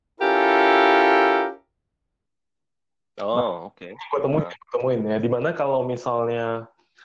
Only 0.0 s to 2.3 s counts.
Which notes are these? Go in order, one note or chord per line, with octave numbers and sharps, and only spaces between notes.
C#4 E4 F4 G4 A4 A#4